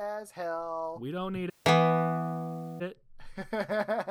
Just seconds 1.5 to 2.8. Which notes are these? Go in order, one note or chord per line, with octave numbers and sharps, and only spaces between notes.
E3 B3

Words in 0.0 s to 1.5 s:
as hell. We don't need